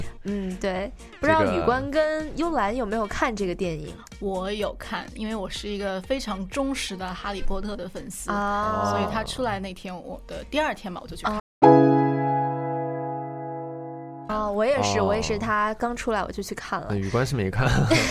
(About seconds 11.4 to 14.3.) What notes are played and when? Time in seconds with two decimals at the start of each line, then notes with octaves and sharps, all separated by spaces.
11.62 C#3 E4 G#4 B4 G#5